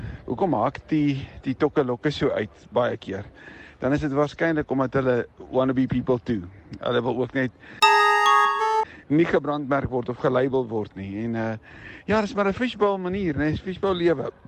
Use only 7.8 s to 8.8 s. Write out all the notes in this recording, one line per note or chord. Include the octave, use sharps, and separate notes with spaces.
G#4 A5 A#5 D#6
C#6
A4